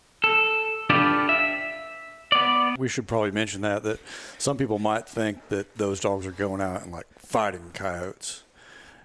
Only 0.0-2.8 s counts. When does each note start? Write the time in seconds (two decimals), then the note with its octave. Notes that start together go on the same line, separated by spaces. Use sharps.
0.24 A4
0.90 D4 F4 G4 A4 B4 D5
1.29 E5
2.32 B3 D5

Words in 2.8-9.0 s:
we should probably mention that that some people might think that those dogs are going out and like fighting coyotes,